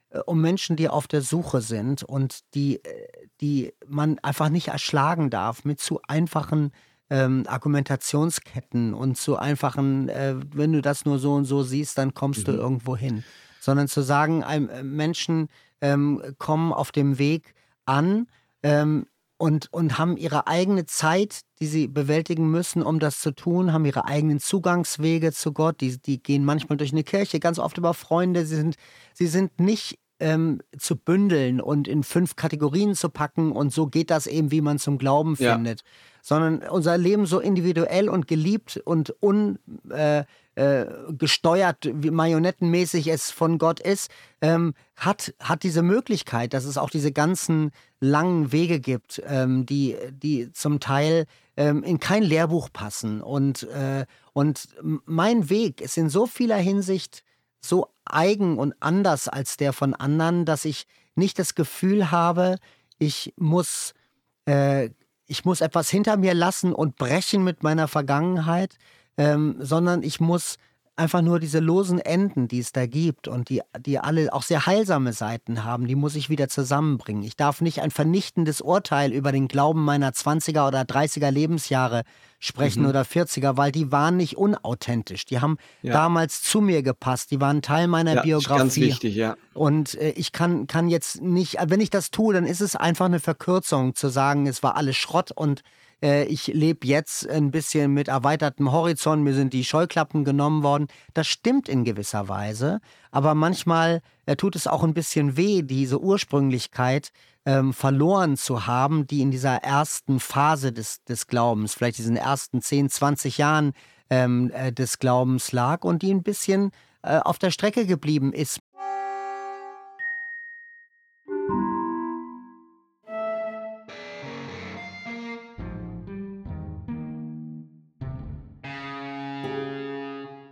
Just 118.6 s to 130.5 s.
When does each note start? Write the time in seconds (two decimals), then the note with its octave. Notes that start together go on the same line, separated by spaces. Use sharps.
118.75 C#4 G4
119.99 A#6
121.28 D4 F#4 G4
121.49 G3 B3 E4 A#5 C6
123.06 A3 E5
123.89 G#4 D5
124.23 C#3 A#3
124.48 F#2 A3
124.77 F5
125.06 A#3 A#4
125.58 A1 G#2 D3 F3
126.07 G3
126.45 E2 G#2 D#3
126.88 D#3 A#3
128.01 D#1 C3
128.19 F#1 D2
128.64 C#3
129.43 G4 G#4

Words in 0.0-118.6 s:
um Menschen, die auf der Suche sind und die, äh, die man einfach nicht erschlagen darf mit zu einfachen ähm, Argumentationsketten und zu einfachen, äh, wenn du das nur so und so siehst, dann kommst mhm. du irgendwo hin. Sondern zu sagen, äh, Menschen ähm, kommen auf dem Weg an ähm, und, und haben ihre eigene Zeit, die sie bewältigen müssen, um das zu tun, haben ihre eigenen Zugangswege zu Gott. Die, die gehen manchmal durch eine Kirche, ganz oft über Freunde. Sie sind, sie sind nicht ähm, zu bündeln und in fünf Kategorien zu packen und so geht das eben, wie man zum Glauben ja. findet. Sondern unser Leben so individuell und geliebt und ungesteuert, äh, äh, wie marionettenmäßig es von Gott ist, ähm, hat, hat diese Möglichkeit, dass es auch diese ganzen langen Wege gibt, ähm, die, die zum Teil ähm, in kein Lehrbuch passen. Und, äh, und mein Weg ist in so vieler Hinsicht so eigen und anders als der von anderen, dass ich nicht das Gefühl habe, ich muss, äh, ich muss etwas hinter mir lassen und brechen mit meiner Vergangenheit, ähm, sondern ich muss einfach nur diese losen Enden, die es da gibt und die, die alle auch sehr heilsame Seiten haben, die muss ich wieder zusammenbringen. Ich darf nicht ein vernichtendes Urteil über den Glauben meiner 20er oder 30er Lebensjahre sprechen mhm. oder 40er, weil die waren nicht unauthentisch. Die haben ja. damals zu mir gepasst. Die waren Teil meiner ja, Biografie. Ganz wichtig, ja. Und äh, ich kann, kann jetzt nicht, wenn ich das tue, dann ist es einfach eine Verkürzung zu sagen, es war alles Schrott und äh, ich lebe jetzt ein bisschen mit erweitertem Horizont, mir sind die Scheuklappen genommen worden. Das stimmt in gewisser Weise, aber manchmal äh, tut es auch ein bisschen weh, diese Ursprünglichkeit ähm, verloren zu haben, die in dieser ersten Phase des, des Glaubens, vielleicht diesen ersten 10, 20 Jahren ähm, äh, des Glaubens lag und die ein bisschen äh, auf der Strecke geblieben ist